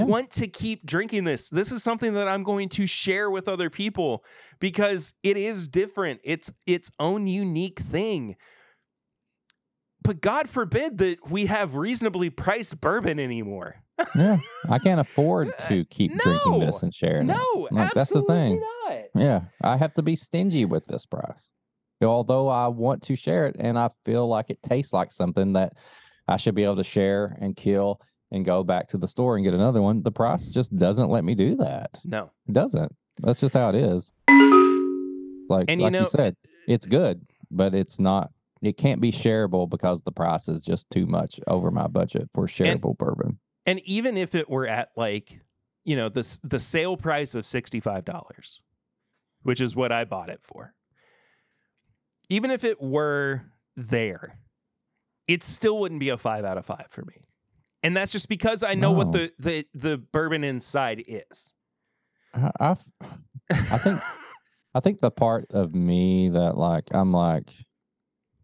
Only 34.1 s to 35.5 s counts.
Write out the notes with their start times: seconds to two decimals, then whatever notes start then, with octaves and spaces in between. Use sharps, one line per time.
34.28 C#4
34.40 G#4
34.52 F#4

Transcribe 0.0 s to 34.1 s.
want to keep drinking this. This is something that I'm going to share with other people because it is different. It's its own unique thing. But God forbid that we have reasonably priced bourbon anymore. yeah. I can't afford to keep drinking this and sharing it. No, Like, that's the absolutely thing. not. Yeah. I have to be stingy with this price. Although I want to share it and I feel like it tastes like something that I should be able to share and kill and go back to the store and get another one. The price just doesn't let me do that. No. It doesn't. That's just how it is.